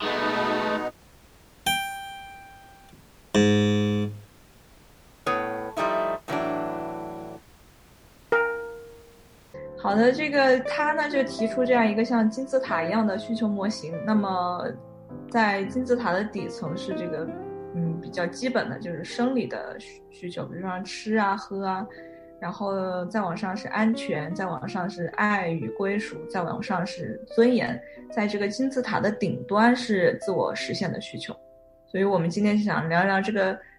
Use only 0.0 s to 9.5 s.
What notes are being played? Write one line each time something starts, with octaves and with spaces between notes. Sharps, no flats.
B2 G#3 A3 B3 D#4
G5
G#2
A2 B3 B4 C#5
F3 G3 A3 D#4 E4
A2 E3 F#3 D4
A#4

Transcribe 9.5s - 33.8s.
好的，这个他呢就提出这样一个像金字塔一样的需求模型。那么，在金字塔的底层是这个，嗯，比较基本的就是生理的需需求，比如说吃啊、喝啊，然后再往上是安全，再往上是爱与归属，再往上是尊严。在这个金字塔的顶端是自我实现的需求。所以我们今天想聊聊这个